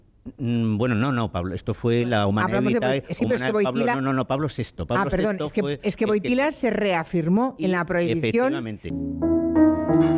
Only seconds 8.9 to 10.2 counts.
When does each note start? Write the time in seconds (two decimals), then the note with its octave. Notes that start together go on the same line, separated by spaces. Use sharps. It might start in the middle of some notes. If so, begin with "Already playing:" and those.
Already playing: E2 C#3 E3
9.22 E4
9.55 D#4
9.88 D#3 E4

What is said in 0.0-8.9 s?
Mm, bueno, no, no, Pablo, esto fue la humanidad de, sí, es que Boitila, Pablo, no, no, Pablo VI. Pablo ah, perdón, VI es, que, fue, es que Boitila se reafirmó en la prohibición